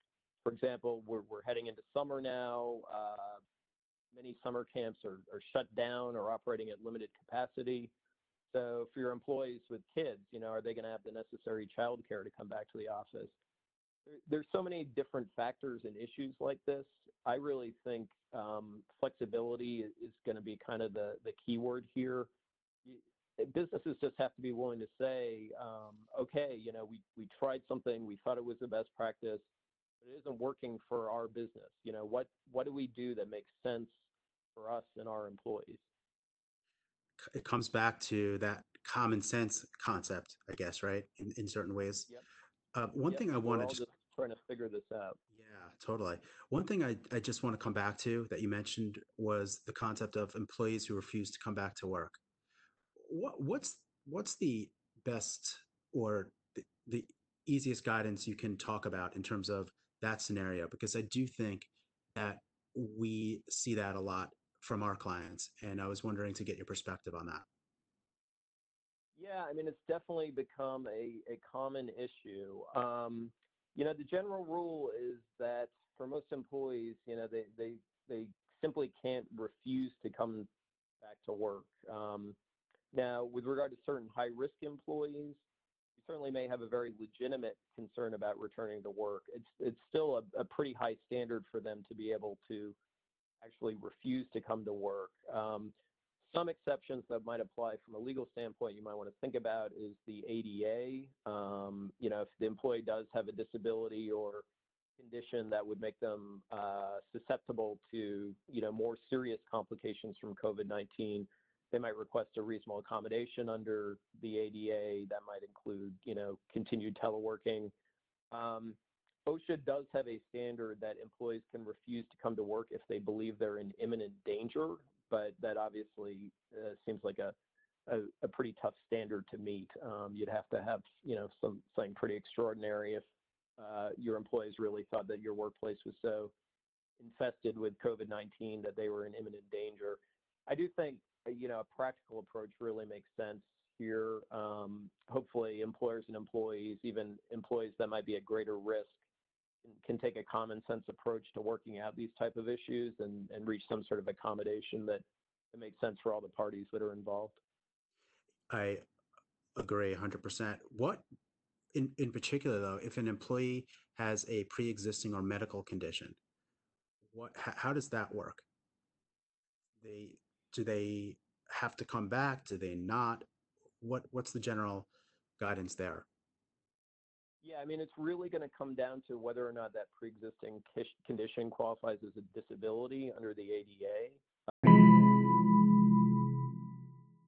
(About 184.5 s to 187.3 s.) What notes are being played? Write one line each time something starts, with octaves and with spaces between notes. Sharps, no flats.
C3 E3 F3 G#3 B5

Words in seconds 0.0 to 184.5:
for example, we're, we're heading into summer now. Uh, many summer camps are, are shut down or operating at limited capacity. So for your employees with kids, you know, are they going to have the necessary childcare to come back to the office? There, there's so many different factors and issues like this. I really think um, flexibility is going to be kind of the, the key word here businesses just have to be willing to say, um, okay, you know, we, we tried something, we thought it was the best practice, but it isn't working for our business. You know, what, what do we do that makes sense for us and our employees? It comes back to that common sense concept, I guess, right? In, in certain ways. Yep. Uh, one thing I want to just trying to figure this out. Yeah, totally. One thing I, I just want to come back to that you mentioned was the concept of employees who refuse to come back to work what what's what's the best or the, the easiest guidance you can talk about in terms of that scenario? Because I do think that we see that a lot from our clients, and I was wondering to get your perspective on that. Yeah, I mean, it's definitely become a, a common issue. Um, you know, the general rule is that for most employees, you know, they, they, they simply can't refuse to come back to work. Um, now, with regard to certain high-risk employees, you certainly may have a very legitimate concern about returning to work. It's it's still a, a pretty high standard for them to be able to actually refuse to come to work. Um, some exceptions that might apply from a legal standpoint you might want to think about is the ADA. Um, you know, if the employee does have a disability or condition that would make them uh, susceptible to, you know, more serious complications from COVID-19, they might request a reasonable accommodation under the ADA. That might include, you know, continued teleworking. Um, OSHA does have a standard that employees can refuse to come to work if they believe they're in imminent danger, but that obviously uh, seems like a, a, a, pretty tough standard to meet. Um, you'd have to have, you know, some, something pretty extraordinary if uh, your employees really thought that your workplace was so infested with COVID-19 that they were in imminent danger. I do think you know, a practical approach really makes sense here. Um, hopefully, employers and employees, even employees that might be at greater risk, can, take a common sense approach to working out these type of issues and, and reach some sort of accommodation that, that makes sense for all the parties that are involved. I agree 100%. What, in, in particular, though, if an employee has a pre-existing or medical condition, what, how does that work? They do they have to come back? Do they not? What what's the general guidance there? Yeah, I mean, it's really going to come down to whether or not that pre-existing condition qualifies as a disability under the ADA.